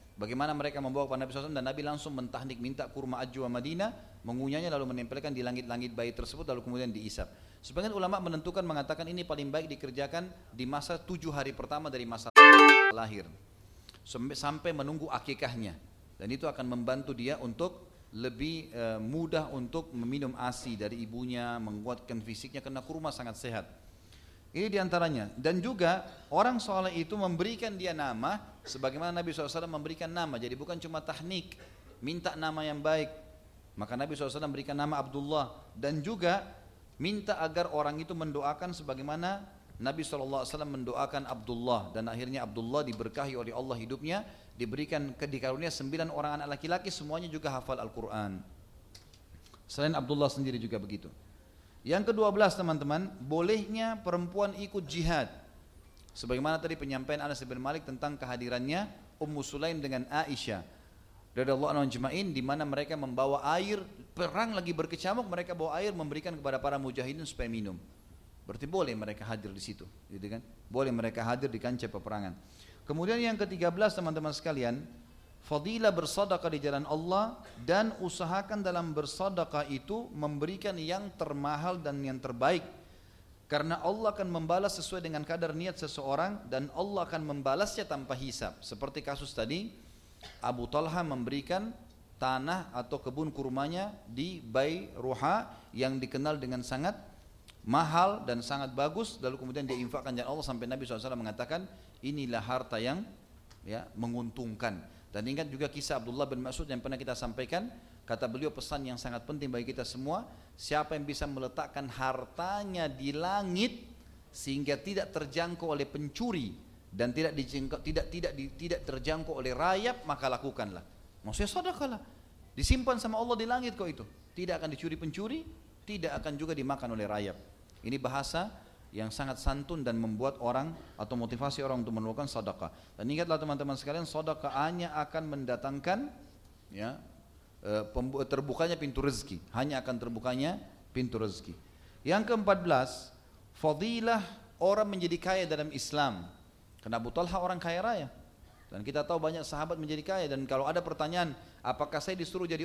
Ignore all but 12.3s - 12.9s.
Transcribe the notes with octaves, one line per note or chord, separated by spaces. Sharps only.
D4 A4 C5
G4
A4
G4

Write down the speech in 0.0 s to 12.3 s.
Bagaimana mereka membawa kepada Nabi SAW dan Nabi langsung mentahnik minta kurma ajwa Madinah, mengunyahnya lalu menempelkan di langit-langit bayi tersebut lalu kemudian diisap. Sebagian ulama menentukan mengatakan ini paling baik dikerjakan di masa tujuh hari pertama dari masa